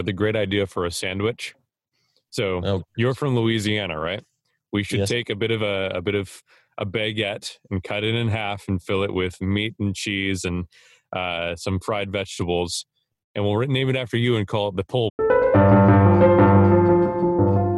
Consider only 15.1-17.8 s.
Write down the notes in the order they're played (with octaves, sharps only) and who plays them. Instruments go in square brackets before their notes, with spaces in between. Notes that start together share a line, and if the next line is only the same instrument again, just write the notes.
[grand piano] A4
B4
C5
G2 D5
G2
G2
F3
F3 C5
G2
F3
F3
F3
F3
F3
G2
F4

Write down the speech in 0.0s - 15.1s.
with a great idea for a sandwich. So oh. you're from Louisiana, right? We should yes. take a bit of a, a bit of a baguette and cut it in half and fill it with meat and cheese and uh, some fried vegetables, and we'll name it after you and call it the Pole